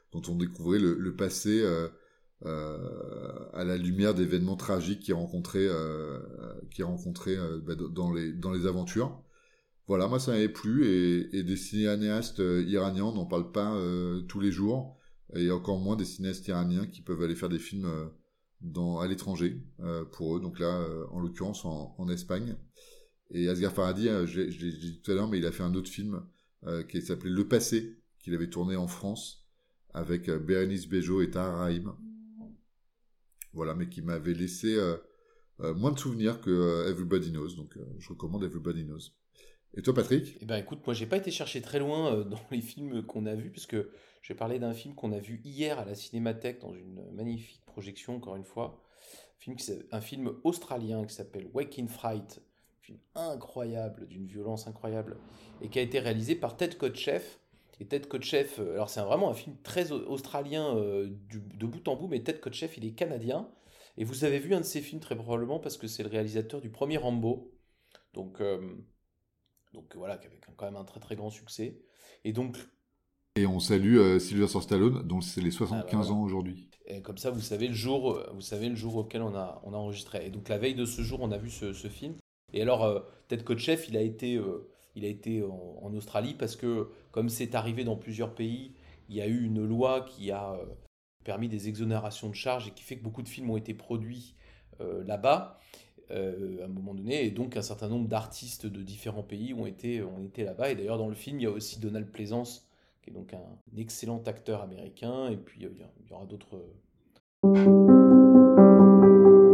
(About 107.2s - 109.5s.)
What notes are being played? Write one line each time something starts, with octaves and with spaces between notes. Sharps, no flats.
G3
G3
C4
C4
C4
G3
G3
G4
G4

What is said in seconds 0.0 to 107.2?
dont on découvrait le, le passé euh, euh, à la lumière d'événements tragiques qui rencontraient euh, qui rencontraient euh, bah, dans les dans les aventures. Voilà, moi ça m'avait plu et, et des cinéastes euh, iraniens n'en parlent pas euh, tous les jours et encore moins des cinéastes iraniens qui peuvent aller faire des films euh, dans à l'étranger euh, pour eux. Donc là, euh, en l'occurrence en, en Espagne. Et Asghar Farhadi, euh, je l'ai dit tout à l'heure, mais il a fait un autre film euh, qui s'appelait Le Passé, qu'il avait tourné en France avec euh, Bérénice Bejo et Tahar Rahim. Voilà, mais qui m'avait laissé euh, euh, moins de souvenirs que euh, Everybody Knows. Donc je recommande Everybody Knows. Et toi, Patrick? Eh ben écoute, moi j'ai pas été chercher très loin dans les films qu'on a vus, puisque je vais parler d'un film qu'on a vu hier à la Cinémathèque dans une magnifique projection, encore une fois. Un film, un film australien qui s'appelle Wake in Fright, un film incroyable, d'une violence incroyable, et qui a été réalisé par Ted Kotcheff. Et Ted Kotcheff, euh, alors c'est vraiment un film très au- australien euh, du- de bout en bout, mais Ted Kotcheff, il est canadien. Et vous avez vu un de ses films très probablement parce que c'est le réalisateur du premier Rambo. Donc, euh, donc voilà, avec quand même un très très grand succès. Et donc, Et on salue euh, Sylvester Stallone, dont c'est les 75 Ah, bah, voilà. ans aujourd'hui. et comme ça, vous savez le jour, vous savez le jour auquel on a, on a enregistré. Et donc la veille de ce jour, on a vu ce, ce film. Et alors, Ted Kotcheff, il a été, euh, il a été en, Australie parce que, comme c'est arrivé dans plusieurs pays, il y a eu une loi qui a euh, permis des exonérations de charges et qui fait que beaucoup de films ont été produits euh, là-bas euh, à un moment donné. Et donc, un certain nombre d'artistes de différents pays ont été, ont été là-bas. Et d'ailleurs, dans le film, il y a aussi Donald Pleasance, qui est donc un, excellent acteur américain. Et puis, il y aura d'autres